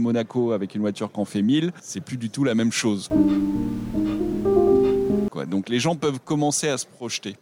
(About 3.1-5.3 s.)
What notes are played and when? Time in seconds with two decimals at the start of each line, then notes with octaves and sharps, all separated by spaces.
3.11 D#4
3.15 G3 D4
3.54 A#2
3.94 G#3 D#4
4.19 F4
4.32 G#3
4.45 G4
4.56 F4
4.67 C3 G4
5.10 G#3